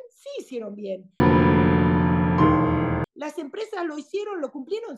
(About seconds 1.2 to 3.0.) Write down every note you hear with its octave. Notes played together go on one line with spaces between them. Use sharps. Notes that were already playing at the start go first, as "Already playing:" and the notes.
Already playing: F1 F2 D3 F#3 A#3 B5
E1 D#2 D#3 C6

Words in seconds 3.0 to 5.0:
¿Las empresas lo hicieron, lo cumplieron?